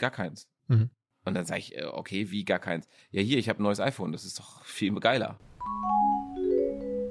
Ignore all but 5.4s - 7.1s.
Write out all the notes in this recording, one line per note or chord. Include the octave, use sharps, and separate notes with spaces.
B5
G#3 C#6
F#5
G#5
C#4
F#5
C#4 F#4
G#4
B4
C#5
G#3
B4